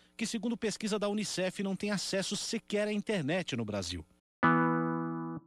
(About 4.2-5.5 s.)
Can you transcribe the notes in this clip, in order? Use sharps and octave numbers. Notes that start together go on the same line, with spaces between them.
E3 B3